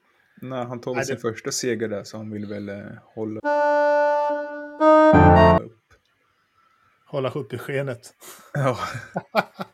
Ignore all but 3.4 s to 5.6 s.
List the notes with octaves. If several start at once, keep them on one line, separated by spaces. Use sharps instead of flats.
D4
D#4
F2 D3 D4 G5
A3 A#5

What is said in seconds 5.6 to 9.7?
upp. hålla upp i skenet. Ja,